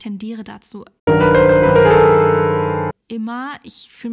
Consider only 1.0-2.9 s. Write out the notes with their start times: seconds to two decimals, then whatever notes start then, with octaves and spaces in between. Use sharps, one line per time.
1.07 G2 D#3 F#3 A#4
1.21 B4
1.35 C5
1.49 C5
1.62 G2 D#3 F#3 B4
1.75 A#4
1.85 G#4
1.90 A4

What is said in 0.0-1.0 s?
tendiere dazu